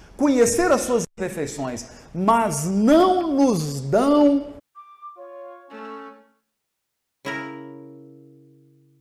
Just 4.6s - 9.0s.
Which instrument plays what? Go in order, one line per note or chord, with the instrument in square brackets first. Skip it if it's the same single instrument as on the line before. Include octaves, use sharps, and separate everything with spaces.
[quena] D6
[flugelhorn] F4 [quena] C#5
[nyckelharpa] A3 [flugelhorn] C#4
[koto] C#3 E4 A#4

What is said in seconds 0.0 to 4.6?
conhecer as suas imperfeições, mas não nos dão